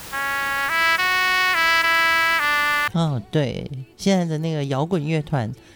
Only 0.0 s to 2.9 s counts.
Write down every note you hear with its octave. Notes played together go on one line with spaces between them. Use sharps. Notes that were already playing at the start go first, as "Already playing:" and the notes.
C#4
E4
F#4
E4
E4
D4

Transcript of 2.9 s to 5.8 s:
哦，对，现在的那个摇滚乐团